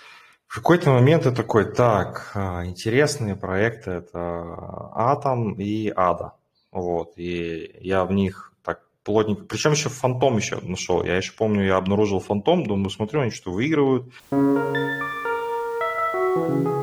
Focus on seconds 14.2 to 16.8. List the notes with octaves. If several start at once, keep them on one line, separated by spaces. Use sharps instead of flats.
C#3
A#4
A6
D6
A#4
E5
E5
F#4
E3
C#3
G#4